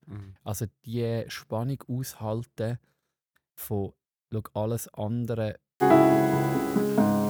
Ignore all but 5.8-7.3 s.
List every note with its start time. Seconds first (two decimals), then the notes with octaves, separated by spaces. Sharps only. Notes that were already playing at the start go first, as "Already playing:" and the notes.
Already playing: C#2 C#3 F#4 G#4
5.90 C#2 E4
6.12 C#2
6.33 C#2
6.54 C#3
6.76 G#3
6.98 G#2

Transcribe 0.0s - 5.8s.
Mhm. Also die Spannung aushalten von schau, alles andere,